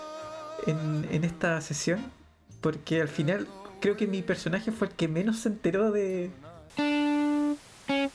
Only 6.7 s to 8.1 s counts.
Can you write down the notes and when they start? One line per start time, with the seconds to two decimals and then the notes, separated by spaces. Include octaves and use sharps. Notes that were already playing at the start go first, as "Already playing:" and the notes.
6.79 D4
7.89 C#4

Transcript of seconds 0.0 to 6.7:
en, en esta sesión, porque al final creo que mi personaje fue el que menos se enteró de,